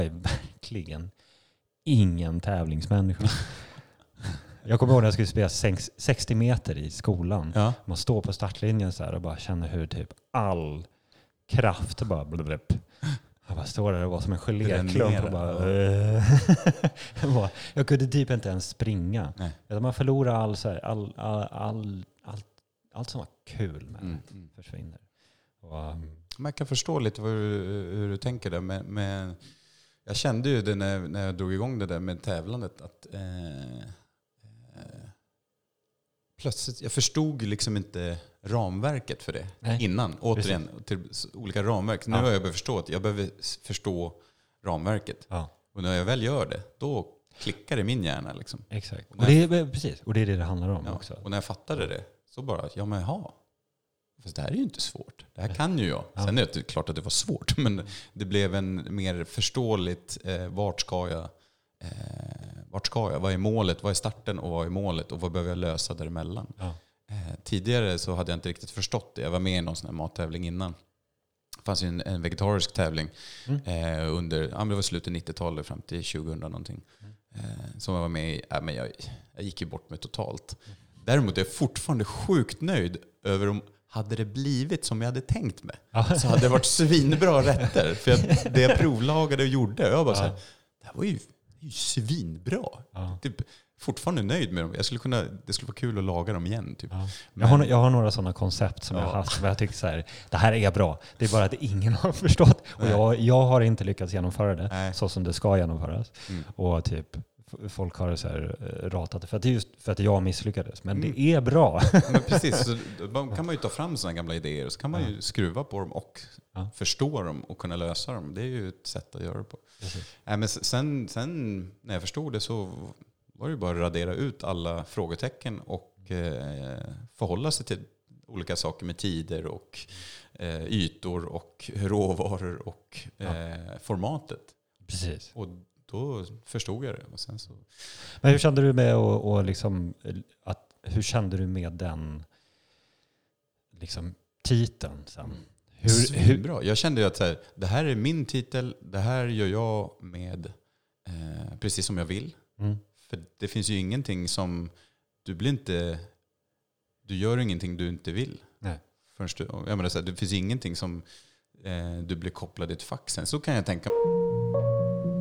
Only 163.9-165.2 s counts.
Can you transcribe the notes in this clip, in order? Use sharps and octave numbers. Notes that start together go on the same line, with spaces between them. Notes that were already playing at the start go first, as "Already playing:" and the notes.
Already playing: A#4
F3
A#2
A#2 C#5
F3
F3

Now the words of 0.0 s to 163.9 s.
är verkligen ingen tävlingsmänniska. jag kommer ihåg när jag skulle spela sex- 60 meter i skolan. Ja. Man står på startlinjen så här och bara känner hur typ all kraft bara blubblub. Jag bara står där och var som en geléklump och bara, jag, bara, jag kunde typ inte ens springa. Nej. Man förlorar all, så här, all, all, all, allt, allt som var kul med Mm. det Mm. försvinner. Och, um, Men jag kan förstå lite du, hur du tänker där. Men, men jag kände ju det när, när jag drog igång det där med tävlandet. Att, eh, eh, plötsligt, jag förstod liksom inte ramverket för det Nej. innan. Återigen, till olika ramverk. Nu Ja. har jag börjat förstå att jag behöver förstå ramverket. ja, Och när jag väl gör det, då klickar det i min hjärna. Liksom. Exakt. Och det, är, precis. och det är det det handlar om Ja. också. Och när jag fattade det, så bara, ja men jaha. Fast det här är ju inte svårt. Det här kan ju jag. Sen är det klart att det var svårt, men det blev en mer förståeligt, eh, vart ska jag? Eh, vart ska jag? Vad är målet? Vad är starten och vad är målet? Och vad behöver jag lösa däremellan? Ja. Eh, tidigare så hade jag inte riktigt förstått det. Jag var med i någon sån här mattävling innan. Det fanns ju en, en vegetarisk tävling eh, under, ja, det var slutet 90-talet fram till 2000 någonting. Eh, som jag var med i. Ja, men jag, jag gick ju bort mig totalt. Däremot är jag fortfarande sjukt nöjd över om hade det blivit som jag hade tänkt mig så hade det varit svinbra rätter. För jag, det jag provlagade och gjorde, jag bara så här, det här var ju svinbra. Ja. Typ, fortfarande nöjd med dem. Jag skulle kunna, det skulle vara kul att laga dem igen. Typ. Ja. Men- Jag, har, jag har några sådana koncept som jag Ja. har haft. Där jag tycker så här, det här är bra. Det är bara att ingen har förstått. Och jag, jag har inte lyckats genomföra det Nej. så som det ska genomföras. Mm. Och typ, folk har så här, eh, ratat det för att, det är just för att jag misslyckades. Men Mm. det är bra. Men precis, så då kan man ju ta fram sådana gamla idéer och så kan man ju skruva på dem och Ja. förstå dem och kunna lösa dem. Det är ju ett sätt att göra det på. Nej, men sen, sen när jag förstod det så var det ju bara att radera ut alla frågetecken och eh, förhålla sig till olika saker med tider och eh, ytor och råvaror och eh, formatet. Precis. Och då förstod jag det. Och sen så, Men hur kände du med och, och liksom, att, hur kände du med den liksom, titeln sen? Hur, hur, Svinbra. Jag kände ju att så här, det här är min titel, det här gör jag med eh, precis som jag vill. mm, För det finns ju ingenting som, du blir inte, du gör ingenting du inte vill. nej. Förrän du, jag menar så här, det finns ingenting som eh, du blir kopplad i ett fack sen. Så kan jag tänka